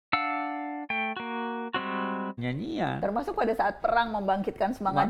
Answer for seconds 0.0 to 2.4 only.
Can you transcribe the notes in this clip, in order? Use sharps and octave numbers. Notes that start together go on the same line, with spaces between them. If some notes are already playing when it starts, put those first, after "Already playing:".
D4 F5 F#5 E6
A3 G5
A#3 F#4
G3 G#3 C4 F#4